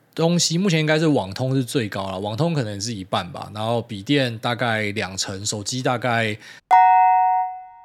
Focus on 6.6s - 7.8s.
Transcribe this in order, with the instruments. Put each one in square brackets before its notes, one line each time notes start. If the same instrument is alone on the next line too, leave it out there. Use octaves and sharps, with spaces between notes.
[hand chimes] F#5 A#5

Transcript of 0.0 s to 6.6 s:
东西目前应该是网通是最高了，网通可能是一半吧，然后笔电大概两成，手机大概。